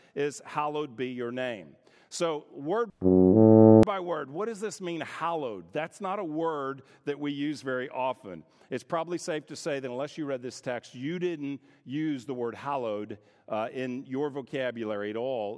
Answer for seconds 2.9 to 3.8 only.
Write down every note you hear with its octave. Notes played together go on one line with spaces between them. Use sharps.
F#2
A2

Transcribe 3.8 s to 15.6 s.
by word, what does this mean, hallowed? That's not a word that we use very often. It's probably safe to say that unless you read this text, you didn't use the word hallowed uh, in your vocabulary at all